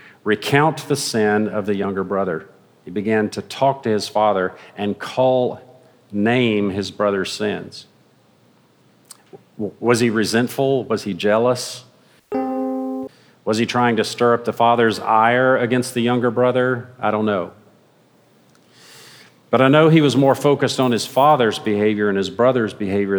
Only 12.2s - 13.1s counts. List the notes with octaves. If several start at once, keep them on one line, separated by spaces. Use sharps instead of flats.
C4 G#4